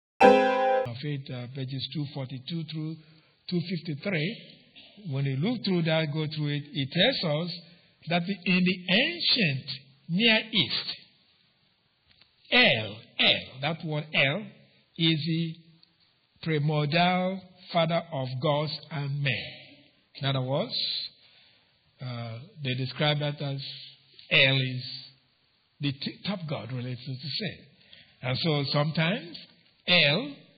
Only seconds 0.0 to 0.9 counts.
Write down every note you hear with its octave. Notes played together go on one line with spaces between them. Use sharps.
G#3 C4 B4 G5 E7